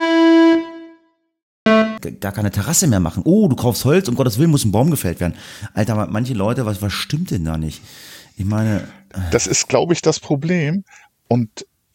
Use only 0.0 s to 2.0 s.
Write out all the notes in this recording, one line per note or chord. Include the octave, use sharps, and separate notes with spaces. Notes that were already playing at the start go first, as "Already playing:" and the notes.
Already playing: E4
A3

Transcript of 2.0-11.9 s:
gar keine Terrasse mehr machen. Oh, du kaufst Holz, um Gottes Willen muss ein Baum gefällt werden. Alter, manche Leute, was, was stimmt denn da nicht? Ich meine. Äh das ist, glaube ich, das Problem. Und